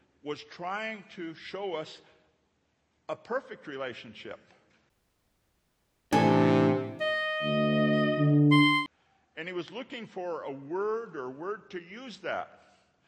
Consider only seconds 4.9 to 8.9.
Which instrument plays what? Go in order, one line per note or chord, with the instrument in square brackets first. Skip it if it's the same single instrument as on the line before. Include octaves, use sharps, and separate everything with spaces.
[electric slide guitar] A2 E3 [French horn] C3 [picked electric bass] D4 [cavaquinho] A4 G#5
[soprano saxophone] D#5
[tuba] D2
D3
[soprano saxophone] C6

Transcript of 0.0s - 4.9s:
was trying to show us a perfect relationship.